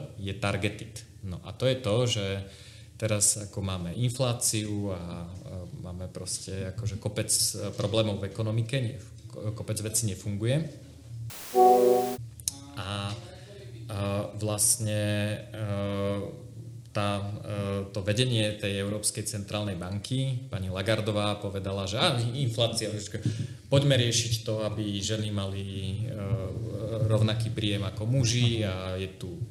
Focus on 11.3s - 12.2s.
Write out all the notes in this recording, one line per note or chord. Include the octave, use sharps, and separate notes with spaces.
B2 G3 B3 F#4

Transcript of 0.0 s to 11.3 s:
je targeted. No a to je to, že teraz ako máme infláciu a, a máme proste akože kopec problémov v ekonomike, nie, kopec vecí nefunguje